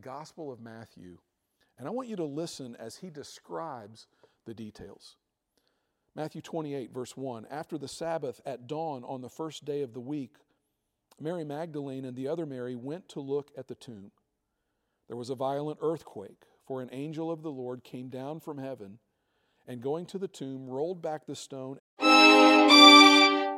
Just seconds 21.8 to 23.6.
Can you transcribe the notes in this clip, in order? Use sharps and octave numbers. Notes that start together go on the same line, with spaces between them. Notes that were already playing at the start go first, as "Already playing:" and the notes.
C4 D#4 G#4 E6
D4 G4 D6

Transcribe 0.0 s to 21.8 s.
Gospel of Matthew, and I want you to listen as he describes the details. Matthew 28, verse 1 After the Sabbath at dawn on the first day of the week, Mary Magdalene and the other Mary went to look at the tomb. There was a violent earthquake, for an angel of the Lord came down from heaven and, going to the tomb, rolled back the stone